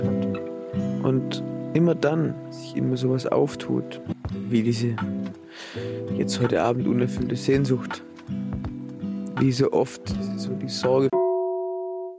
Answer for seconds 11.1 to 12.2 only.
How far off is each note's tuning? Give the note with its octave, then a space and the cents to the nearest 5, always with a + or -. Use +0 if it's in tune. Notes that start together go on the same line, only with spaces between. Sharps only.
F#4 +0 E5 +35 A#5 +30